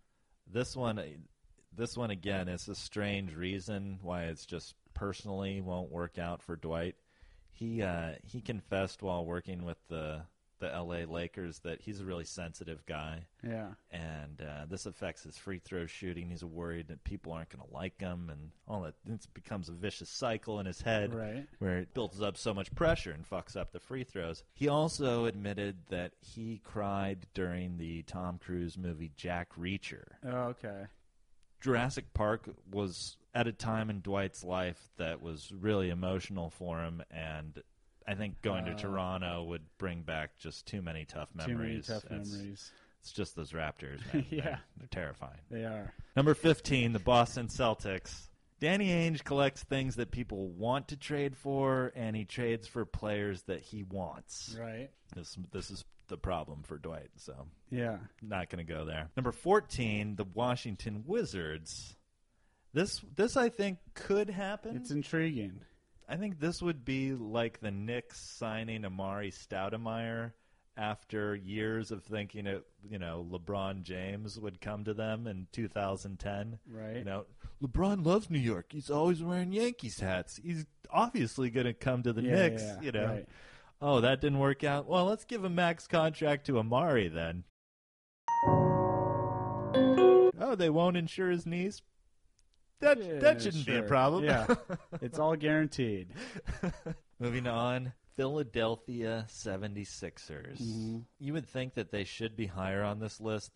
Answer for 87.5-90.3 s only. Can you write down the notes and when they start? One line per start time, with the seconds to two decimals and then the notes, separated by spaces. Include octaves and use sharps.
88.28 A#5
88.43 G#1 B2 C#4
89.74 C4 C5
89.98 F#4 B4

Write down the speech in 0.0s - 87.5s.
This one this one again is a strange reason why it's just personally won't work out for Dwight. He uh, he confessed while working with the the LA Lakers that he's a really sensitive guy Yeah. and uh, this affects his free throw shooting. He's worried that people aren't going to like him, and all that. It becomes a vicious cycle in his head, Right. where it builds up so much pressure and fucks up the free throws. He also admitted that he cried during the Tom Cruise movie Jack Reacher. Oh, okay. Jurassic Park was at a time in Dwight's life that was really emotional for him, and I think going to Uh, Toronto would bring back just too many tough memories. Too many tough It's- memories. it's just those Raptors, man. Yeah. They're, they're terrifying. They are. Number 15, the Boston Celtics. Danny Ainge collects things that people want to trade for, and he trades for players that he wants. Right. This this is the problem for Dwight, so Yeah. not going to go there. Number 14, the Washington Wizards. This this I think could happen. It's intriguing. I think this would be like the Knicks signing Amar'e Stoudemire after years of thinking it, you know, LeBron James would come to them in 2010. Right. You know, LeBron loves New York. He's always wearing Yankees hats. He's obviously going to come to the Yeah, Knicks, yeah, you know. right. Oh, that didn't work out. Well, let's give a max contract to Amar'e then.